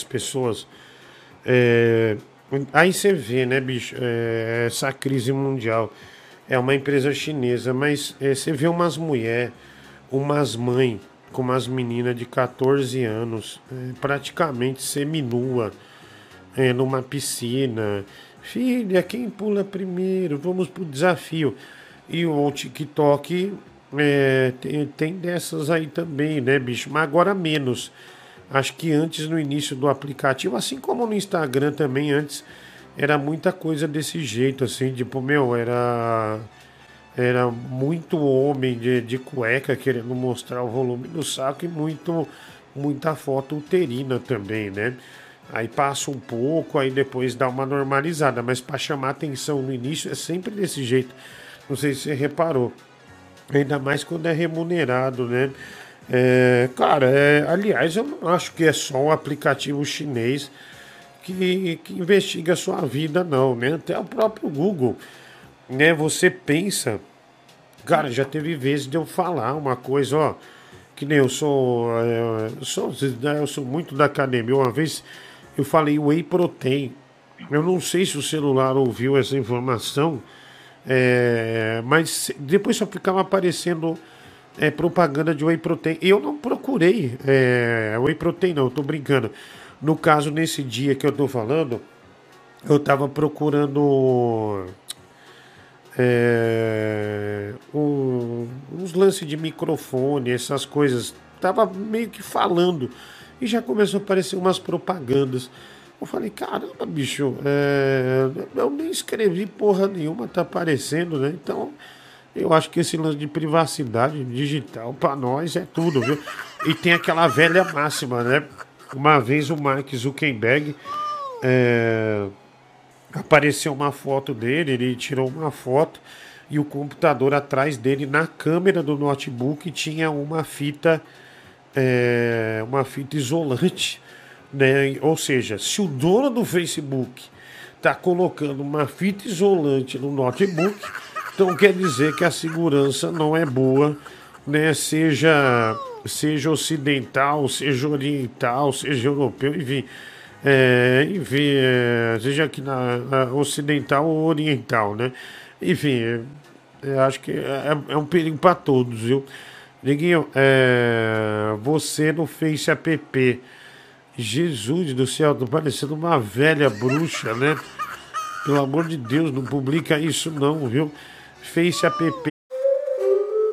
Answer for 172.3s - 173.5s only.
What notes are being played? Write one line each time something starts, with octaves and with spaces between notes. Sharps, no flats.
C5
C#5
D5
C5
G4
G#4
A4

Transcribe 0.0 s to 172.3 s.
pessoas. É, aí você vê, né, bicho, é, essa crise mundial. É uma empresa chinesa, mas é, você vê umas mulheres, umas mães com umas meninas de 14 anos, é, praticamente seminua, é, numa piscina. Filha, quem pula primeiro? Vamos pro desafio. E o TikTok é, tem, tem dessas aí também, né, bicho? Mas agora menos. Acho que antes, no início do aplicativo, assim como no Instagram também, antes era muita coisa desse jeito, assim, tipo, meu, era. Era muito homem de, de cueca querendo mostrar o volume do saco e muito, muita foto uterina também, né? Aí passa um pouco, aí depois dá uma normalizada, mas para chamar atenção no início é sempre desse jeito. Não sei se você reparou. Ainda mais quando é remunerado, né? É, cara, é, aliás, eu não acho que é só um aplicativo chinês que, que investiga a sua vida, não, né? Até o próprio Google, né? Você pensa, cara, já teve vezes de eu falar uma coisa, ó, que nem eu sou, é, eu sou, eu sou muito da academia. Uma vez eu falei whey protein. Eu não sei se o celular ouviu essa informação, é, mas depois só ficava aparecendo é, propaganda de whey protein. Eu não procurei é, whey protein, não, tô brincando. No caso, nesse dia que eu tô falando, eu tava procurando é, um- uns lances de microfone, essas coisas. Tava meio que falando e já começou a aparecer umas propagandas. Eu falei, caramba, bicho, é, eu nem escrevi porra nenhuma, tá aparecendo, né? Então, eu acho que esse lance de privacidade digital, pra nós, é tudo, viu? E tem aquela velha máxima, né? Uma vez o Mark Zuckerberg é, apareceu uma foto dele, ele tirou uma foto e o computador atrás dele, na câmera do notebook, tinha uma fita, é, uma fita isolante. Né? Ou seja, se o dono do Facebook está colocando uma fita isolante no notebook, então quer dizer que a segurança não é boa, né? seja, seja ocidental, seja oriental, seja europeu, enfim. É, enfim, é, seja aqui na, na ocidental ou oriental, né? Enfim, é, acho que é, é um perigo para todos, viu? Neguinho, é, você no Face App, Jesus do céu, tô parecendo uma velha bruxa, né? Pelo amor de Deus, não publica isso não, viu? Face App